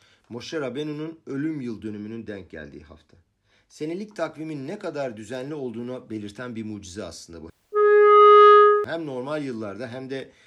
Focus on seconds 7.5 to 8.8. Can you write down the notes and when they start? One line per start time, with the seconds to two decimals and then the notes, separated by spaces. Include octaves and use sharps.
7.75 G#4